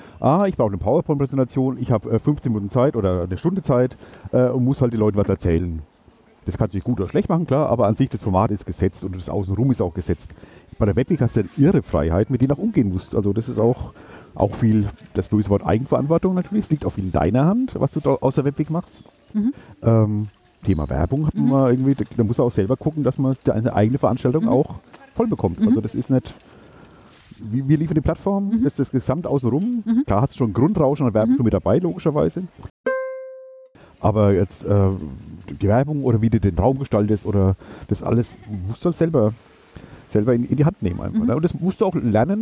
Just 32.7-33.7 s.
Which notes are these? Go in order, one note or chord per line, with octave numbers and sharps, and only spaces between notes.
C5